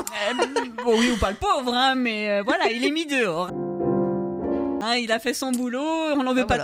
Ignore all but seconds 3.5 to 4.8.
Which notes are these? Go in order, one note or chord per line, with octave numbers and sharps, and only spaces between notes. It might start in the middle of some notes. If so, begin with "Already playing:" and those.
Already playing: D3 G3 C4 F4
D3 G3 C4 F4
A3 C#4 F4 A#4 D5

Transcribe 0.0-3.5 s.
Euh, bon oui ou pas le pauvre, hein, mais euh, voilà, il est mis dehors,